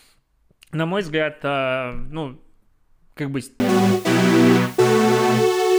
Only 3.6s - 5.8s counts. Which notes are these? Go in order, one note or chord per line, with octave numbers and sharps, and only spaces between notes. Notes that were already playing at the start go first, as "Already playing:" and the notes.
Already playing: A2 G3 B3
F#4
B2 F#3 B3 E4 G4
B2 A3 F#4 A4